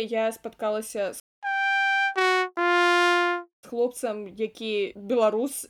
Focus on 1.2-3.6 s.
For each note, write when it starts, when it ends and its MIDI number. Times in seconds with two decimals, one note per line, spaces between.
1.44 2.10 79
2.17 2.44 66
2.58 3.39 65